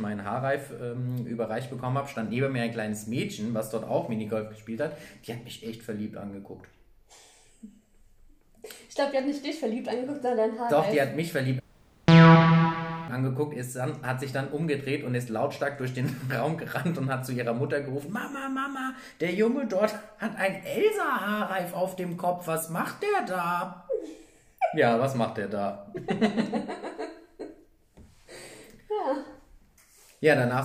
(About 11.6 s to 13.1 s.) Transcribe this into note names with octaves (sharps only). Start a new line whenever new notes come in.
E3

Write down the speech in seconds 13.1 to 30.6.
angeguckt, ist dann, hat sich dann umgedreht und ist lautstark durch den Raum gerannt und hat zu ihrer Mutter gerufen, Mama, Mama, der Junge dort hat ein Elsa-Haarreif auf dem Kopf, was macht der da? Ja, was macht der da? Ja. Ja, danach